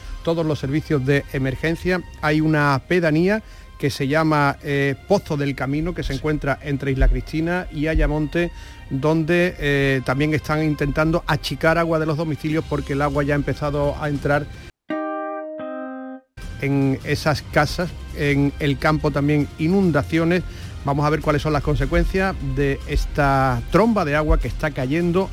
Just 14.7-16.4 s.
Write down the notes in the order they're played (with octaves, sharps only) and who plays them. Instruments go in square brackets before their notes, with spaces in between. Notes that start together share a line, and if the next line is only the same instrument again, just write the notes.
[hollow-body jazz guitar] D#4 [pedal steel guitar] G4
[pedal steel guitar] C4 D#5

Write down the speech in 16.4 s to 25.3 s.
en esas casas, en el campo también inundaciones Vamos a ver cuáles son las consecuencias de esta tromba de agua que está cayendo